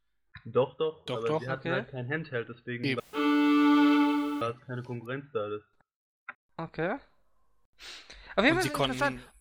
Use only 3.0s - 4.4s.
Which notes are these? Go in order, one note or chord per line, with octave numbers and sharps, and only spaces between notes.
D4 A4